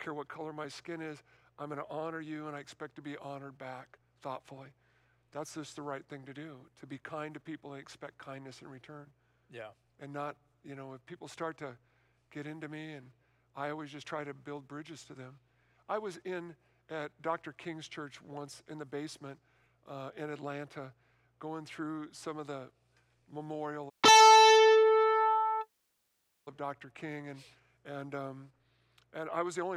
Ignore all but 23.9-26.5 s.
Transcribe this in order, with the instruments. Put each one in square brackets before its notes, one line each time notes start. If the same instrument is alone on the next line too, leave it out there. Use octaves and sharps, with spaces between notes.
[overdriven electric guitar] A4 A5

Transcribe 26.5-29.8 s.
of Dr. King, and and um, And I was the only